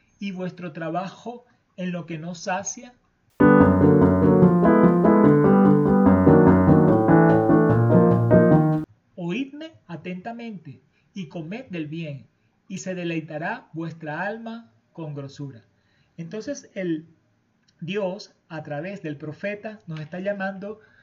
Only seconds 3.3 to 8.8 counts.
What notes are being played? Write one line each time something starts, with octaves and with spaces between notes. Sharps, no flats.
D3 G3 B3 D4
F#2
D3 F#3 A#3
F#2
D3 F#3 A#3
F3
G#3 B3 E4 A4
F3
G#3 B3 E4 A4
D3
G3 B3
D3
G3 B3
F#2
D#3 F#3 A#3 D4
F#2
D#3 F#3 A#3 D4
A2
E3 A3 D4
A2
E3 A3 D4
A#2
F3 A#3 D#4
A#2
F3 A#3 D#4
D#3